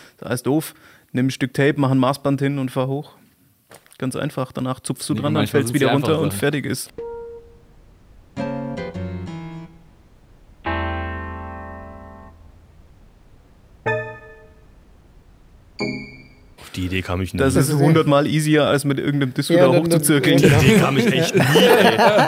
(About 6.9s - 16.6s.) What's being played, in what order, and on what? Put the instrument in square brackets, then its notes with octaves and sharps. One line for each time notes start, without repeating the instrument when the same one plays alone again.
[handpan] A#4
[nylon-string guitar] C#3 A#3 C5 A5
E2 F3 G4 B4 C5
F#2 F3 F#3
D#3 E3
[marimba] E2 [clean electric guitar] G3 A3 C4
[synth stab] A#2 D#4 A4 D#6 A6
E2 C3 G#3 C#7 D7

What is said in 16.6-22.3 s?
Auf die Idee kam ich nie. Das ist hundertmal easier, als mit irgendeinem Disco Ja, da hochzuzirkeln. dann- die Idee kam ich echt nie, ey.